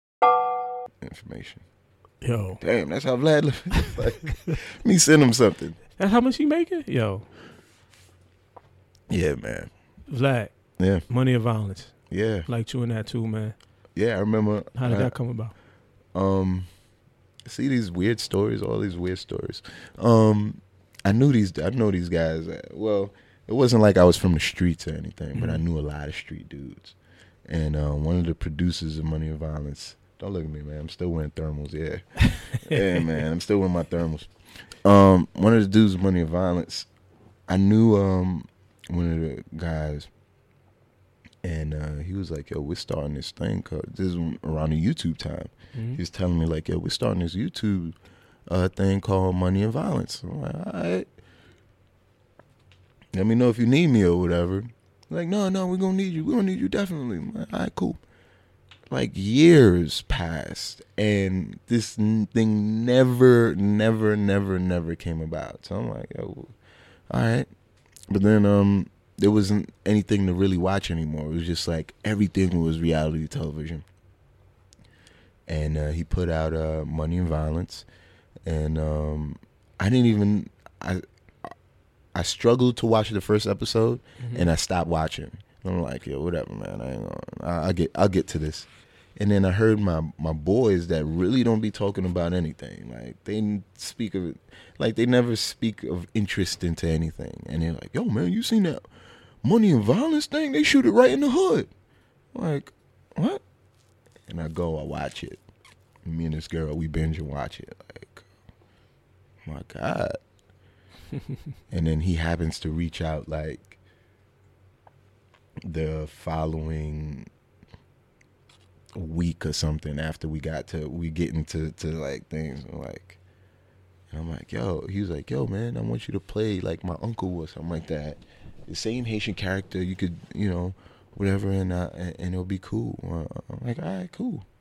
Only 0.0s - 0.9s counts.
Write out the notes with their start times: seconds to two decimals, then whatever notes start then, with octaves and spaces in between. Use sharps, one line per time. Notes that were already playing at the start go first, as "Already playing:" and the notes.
0.22 B4 F#5 A5 D6